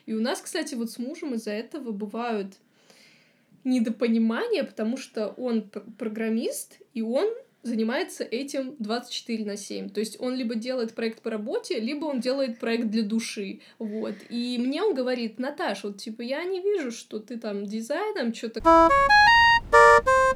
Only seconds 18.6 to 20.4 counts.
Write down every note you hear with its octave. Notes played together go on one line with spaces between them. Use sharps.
E4
C#5
G#5
A#5
A#4 D5
C5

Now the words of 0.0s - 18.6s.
И у нас, кстати, вот с мужем из-за этого бывают недопонимания, потому что он программист, и он занимается этим 24 на 7. То есть он либо делает проект по работе, либо он делает проект для души. Вот. И мне он говорит, Наташ, вот типа я не вижу, что ты там дизайном что-то